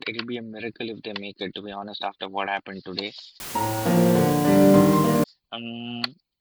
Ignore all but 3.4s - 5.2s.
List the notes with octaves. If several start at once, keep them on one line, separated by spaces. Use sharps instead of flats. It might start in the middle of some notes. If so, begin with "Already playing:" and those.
A2 A#5
F3 A#3
D3
G3 D4
D#3 C6
C6
A#3 D4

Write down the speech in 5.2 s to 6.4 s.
Um,